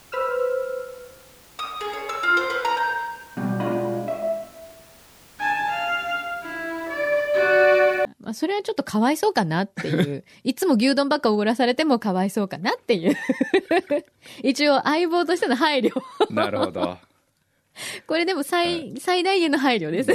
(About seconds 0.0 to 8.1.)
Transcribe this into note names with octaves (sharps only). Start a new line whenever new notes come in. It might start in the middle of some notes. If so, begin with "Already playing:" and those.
B4 C5 E6 F6
D#6
G#4
C#5
E6
F4
C5
B4
A#5
G6
B2 G3
B2 G#3 D4 F4 D#5 B5
E5
G#5 A5
F5
E4
D5
F#4 D5